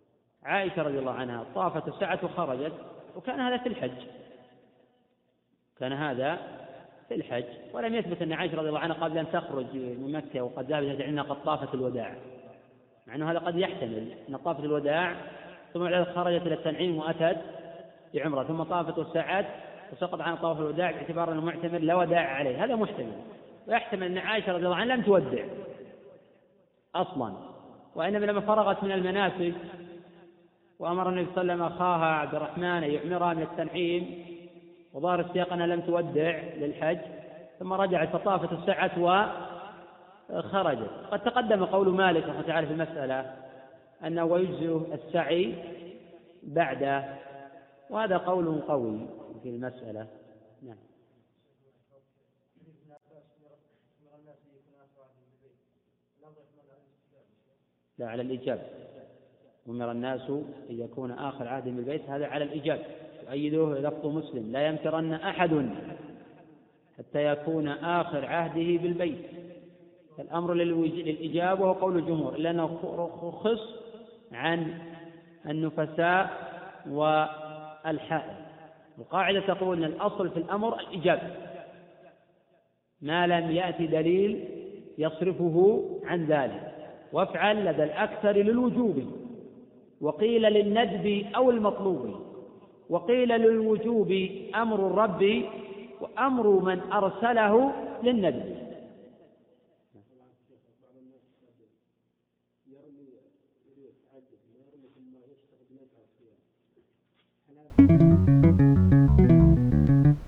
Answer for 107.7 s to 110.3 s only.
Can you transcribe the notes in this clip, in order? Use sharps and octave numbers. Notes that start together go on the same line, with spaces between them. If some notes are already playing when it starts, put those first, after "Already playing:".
F#2 C#4
E3
C#3
E3
F#2
C#3
F#2 E3
C#3
F#2
C#3
C#2
F#3
B2
E3
C#2
B2
D2
C#3
D3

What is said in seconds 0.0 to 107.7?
عائشة رضي الله عنها طافت وسعت وخرجت وكان هذا في الحج. كان هذا في الحج. ولم يثبت أن عائشة رضي الله عنها قبل أن تخرج من مكة وقد ذهبت أنها قد طافت الوداع. مع أنه هذا قد يحتمل أن طافت الوداع ثم بعد خرجت إلى التنعيم وأتت بعمرة ثم طافت وسعت وسقط عن طواف الوداع باعتبار أنه معتمر لا وداع عليه. هذا محتمل. ويحتمل أن عائشة رضي الله عنها لم تودع. أصلا. وإنما لما فرغت من المناسك وأمر النبي صلى الله عليه وسلم أخاها عبد الرحمن أن يعمرها من التنعيم وظاهر السياق أنها لم تودع للحج ثم رجعت فطافت السعة وخرجت قد تقدم قول مالك رحمة تعالى في المسألة أنه ويجزئ السعي بعد وهذا قول قوي. في المسألة. نعم. لا على الإجابة أمر الناس أن يكون آخر عهد بالبيت هذا على الإجابة يؤيده لفظ مسلم. لا يمترن أحد حتى يكون آخر عهده بالبيت. الأمر للإجابة وهو قول الجمهور إلا أنه خص عن النفساء والحائل القاعدة تقول أن الأصل في الأمر الإجابة ما لم يأتي دليل يصرفه عن ذلك. وافعل لدى الأكثر للوجوب. وقيل للندب أو المطلوب. وقيل للوجوب أمر الرب. وأمر من أرسله للندب.